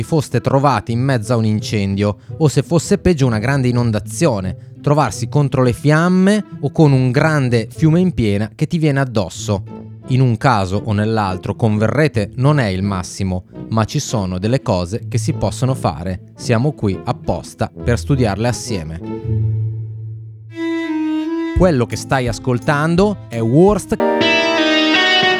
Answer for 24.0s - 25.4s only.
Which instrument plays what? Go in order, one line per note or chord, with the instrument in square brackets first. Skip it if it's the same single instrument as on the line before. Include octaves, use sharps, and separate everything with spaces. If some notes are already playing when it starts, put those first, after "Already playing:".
Already playing: [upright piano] A#3 D#4 G4 A#4 D5
[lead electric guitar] E4
D#4
F#4
F#4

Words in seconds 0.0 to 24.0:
foste trovati in mezzo a un incendio o se fosse peggio una grande inondazione, trovarsi contro le fiamme o con un grande fiume in piena che ti viene addosso. In un caso o nell'altro, converrete, non è il massimo, ma ci sono delle cose che si possono fare. Siamo qui apposta per studiarle assieme. Quello che stai ascoltando è Worst